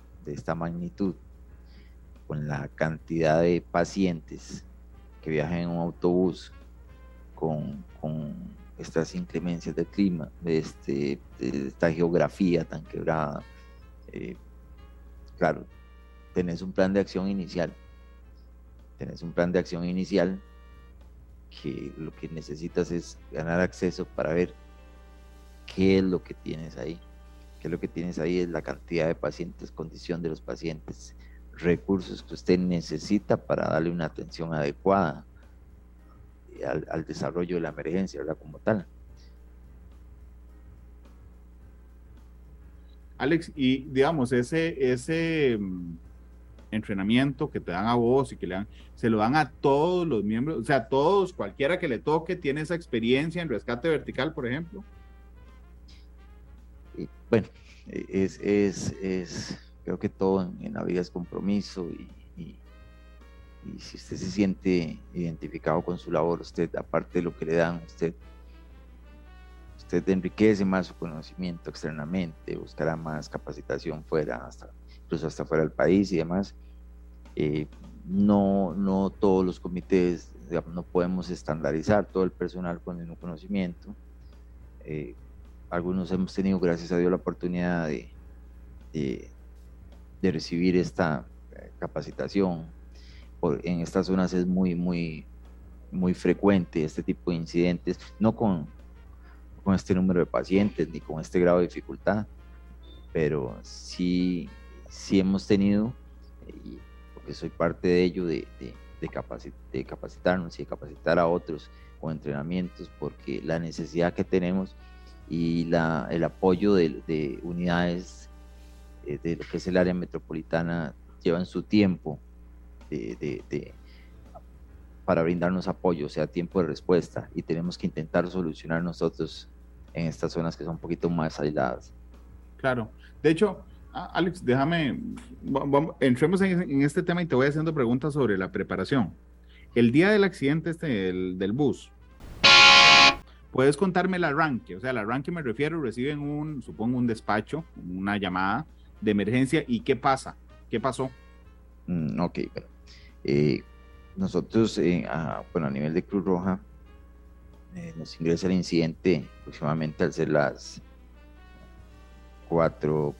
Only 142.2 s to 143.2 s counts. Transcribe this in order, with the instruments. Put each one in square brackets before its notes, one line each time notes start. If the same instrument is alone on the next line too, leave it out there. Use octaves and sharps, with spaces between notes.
[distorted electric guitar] C#4 F4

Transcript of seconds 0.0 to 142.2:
de esta magnitud, con la cantidad de pacientes que viajan en un autobús, con, con estas inclemencias del clima, de, este, esta geografía tan quebrada. Eh, claro, tenés un plan de acción inicial. Tenés un plan de acción inicial que lo que necesitas es ganar acceso para ver qué es lo que tienes ahí. ¿Qué es lo que tienes ahí? Es la cantidad de pacientes, condición de los pacientes, recursos que usted necesita para darle una atención adecuada al, desarrollo de la emergencia, ¿verdad? Como tal. Alex, y digamos, ese, ese mm, entrenamiento que te dan a vos y que le dan, se lo dan a todos los miembros, o sea, todos, cualquiera que le toque, tiene esa experiencia en rescate vertical, por ejemplo. bueno, es, es, es, creo que todo en, la vida es compromiso y, y si usted se siente identificado con su labor, usted, aparte de lo que le dan, usted, usted enriquece más su conocimiento externamente, buscará más capacitación fuera, hasta, incluso hasta fuera del país y demás. Eh, no, no todos los comités, no podemos estandarizar todo el personal con el mismo conocimiento. Eh, algunos hemos tenido, gracias a Dios, la oportunidad de, de, recibir esta eh, en estas zonas es muy, muy, muy frecuente este tipo de incidentes, no con, con este número de pacientes ni con este grado de dificultad, pero sí, sí hemos tenido, porque soy parte de ello, de, de, de, capacitarnos y de capacitar a otros con entrenamientos, porque la necesidad que tenemos y la, el apoyo de, de unidades eh, de lo que es el área metropolitana llevan su tiempo de, de, para brindarnos apoyo, o sea, tiempo de respuesta, y tenemos que intentar solucionar nosotros en estas zonas que son un poquito más aisladas. Claro, de hecho, Alex, déjame, entremos en, este tema y te voy haciendo preguntas sobre la preparación. El día del accidente este del, bus,